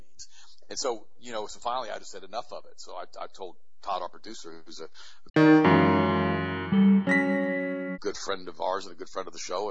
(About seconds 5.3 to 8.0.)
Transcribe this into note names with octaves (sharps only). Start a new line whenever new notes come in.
D#3 D5
F#2 E3 G#3 F4
G3 A4
F#3 C#4 A#6 B6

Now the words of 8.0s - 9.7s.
good friend of ours and a good friend of the show,